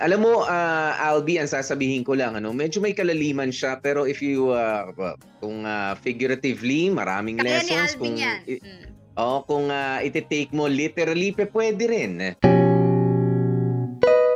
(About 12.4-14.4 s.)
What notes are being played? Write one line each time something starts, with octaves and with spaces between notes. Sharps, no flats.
B2 F3 C#4 G4
B4 D#5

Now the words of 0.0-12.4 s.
Alam mo, ah, Albi, ang sasabihin ko lang, ano, medyo may kalaliman siya, pero if you, well, kung ah, figuratively, maraming Kaya ni lessons. Alvin kung, yan. Mm. Oh, kung ah, iti-take mo literally, pe, pwede rin.